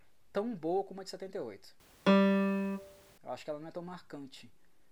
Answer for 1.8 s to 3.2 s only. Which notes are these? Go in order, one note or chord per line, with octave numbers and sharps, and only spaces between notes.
G3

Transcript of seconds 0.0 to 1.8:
tão boa como a de 78.